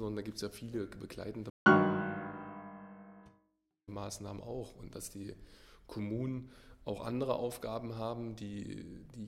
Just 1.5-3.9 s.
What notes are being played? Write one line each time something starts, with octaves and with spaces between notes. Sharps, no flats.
G#1 G2 F#3 C#6 F6 F#6